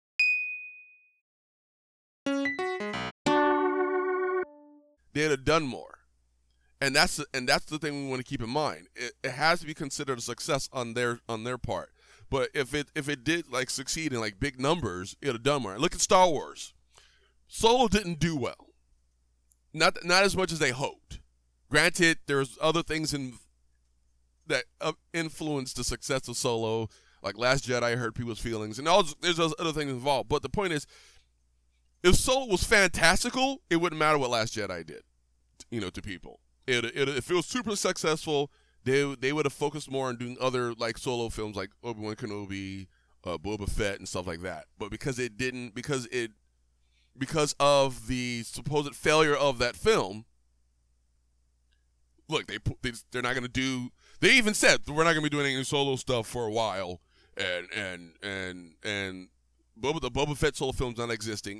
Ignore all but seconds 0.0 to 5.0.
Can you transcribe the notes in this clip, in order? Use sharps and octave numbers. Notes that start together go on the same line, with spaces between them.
D#7
C#4
B6
F#4
G#3
B1
D4 F#4